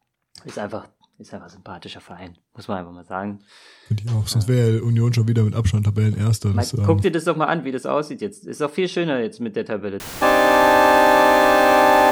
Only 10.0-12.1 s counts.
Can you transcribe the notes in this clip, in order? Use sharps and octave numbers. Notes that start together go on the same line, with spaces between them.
C4 D4 D#4 G4 G#5 A5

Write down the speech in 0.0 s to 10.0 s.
ist einfach ist einfach ein sympathischer Verein, muss man einfach mal sagen. Finde ich auch. Sonst wäre Union schon wieder mit Abstand Tabellenerster. Das, ähm, guck dir das doch mal an, wie das aussieht jetzt. Ist doch viel schöner jetzt mit der Tabelle.